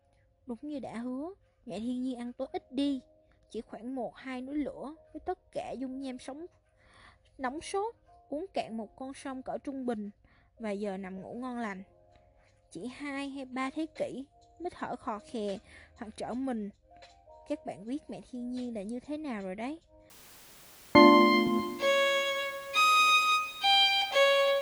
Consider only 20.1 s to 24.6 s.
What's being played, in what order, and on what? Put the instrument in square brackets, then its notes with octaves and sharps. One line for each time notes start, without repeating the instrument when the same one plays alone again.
[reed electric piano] A3 B3 F4 [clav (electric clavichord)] D4 [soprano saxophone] C6
[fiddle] C#5
D#6
G5
C#5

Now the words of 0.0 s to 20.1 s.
Đúng như đã hứa, mẹ thiên nhiên ăn tối ít đi, chỉ khoảng một hai núi lửa với tất cả dung nham sống nóng sốt, uống cạn một con sông cỡ trung bình và giờ nằm ngủ ngon lành. Chỉ hai hay ba thế kỷ mới thở khò khè hoặc trở mình. Các bạn biết mẹ thiên nhiên là như thế nào rồi đấy.